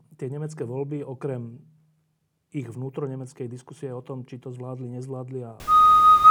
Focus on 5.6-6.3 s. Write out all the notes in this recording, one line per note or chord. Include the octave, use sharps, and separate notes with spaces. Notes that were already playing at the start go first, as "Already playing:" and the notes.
D#6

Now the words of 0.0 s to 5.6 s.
tie nemecké voľby, okrem ich vnútronemeckej diskusie o tom, či to zvládli, nezvládli a